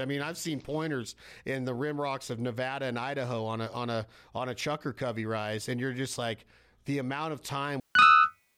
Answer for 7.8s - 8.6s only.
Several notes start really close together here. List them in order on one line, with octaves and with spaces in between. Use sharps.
F#6 D#6 E6